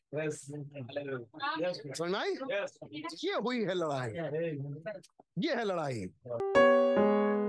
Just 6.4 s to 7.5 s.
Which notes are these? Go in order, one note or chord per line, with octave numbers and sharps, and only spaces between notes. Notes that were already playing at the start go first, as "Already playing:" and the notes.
Already playing: G4
B3 C#5
G#3